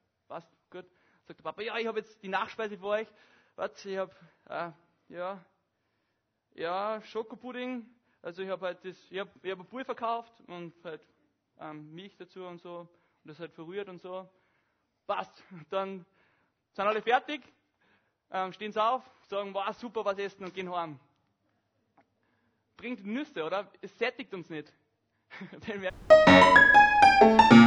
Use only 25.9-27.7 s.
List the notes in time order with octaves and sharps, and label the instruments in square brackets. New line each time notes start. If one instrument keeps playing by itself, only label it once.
[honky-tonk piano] D#5
F#2
B5
G#6
G#5
G5
A3
A5
A#2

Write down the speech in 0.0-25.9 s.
Passt, gut. Sagt der Papa, ja, ich habe jetzt die Nachspeise für euch. Was, ich habe, äh, ja, ja, Schokopudding. Also ich habe halt das, ich habe ich hab Pulver verkauft und halt ähm, Milch dazu und so und das halt verrührt und so. Passt. Dann sind alle fertig, ähm, stehen sie auf, sagen, wow, super, was essen und gehen heim. Bringt Nüsse, oder? Es sättigt uns nicht. Wenn wir